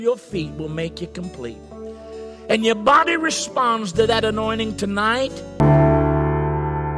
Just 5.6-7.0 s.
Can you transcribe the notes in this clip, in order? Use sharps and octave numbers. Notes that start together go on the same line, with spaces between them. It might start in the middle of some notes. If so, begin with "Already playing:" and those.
Already playing: D2 D3 A3 E4 G4